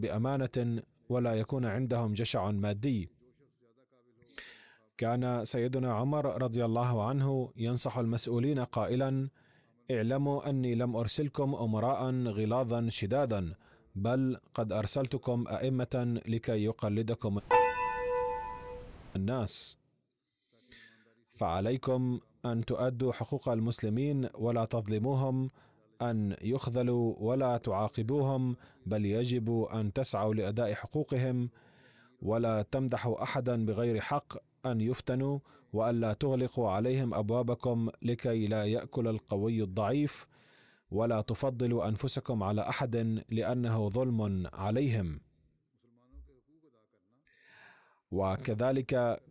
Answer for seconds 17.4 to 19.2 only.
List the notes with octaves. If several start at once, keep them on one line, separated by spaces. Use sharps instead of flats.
B4 A5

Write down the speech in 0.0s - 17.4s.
بأمانة ولا يكون عندهم جشع مادي. كان سيدنا عمر رضي الله عنه ينصح المسؤولين قائلا اعلموا أني لم أرسلكم أمراء غلاظا شدادا بل قد أرسلتكم أئمة لكي يقلدكم